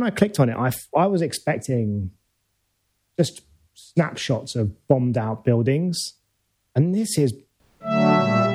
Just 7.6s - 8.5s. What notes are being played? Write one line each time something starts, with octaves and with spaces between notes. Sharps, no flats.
D3 F#3 A3 E5
A#2 G3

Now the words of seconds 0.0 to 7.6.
I clicked on it, I I was expecting just snapshots of bombed out buildings, and this is